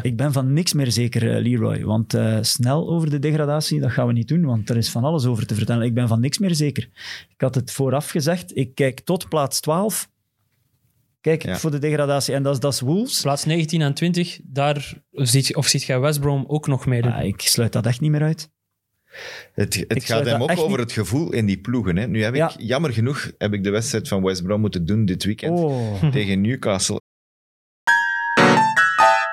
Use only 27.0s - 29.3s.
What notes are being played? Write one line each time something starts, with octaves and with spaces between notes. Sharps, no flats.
A#5 G6 G#6
B2 D3 F#3 A#3
A5
E6 F#6 G#6 A#6
E5 G5 A5 D#6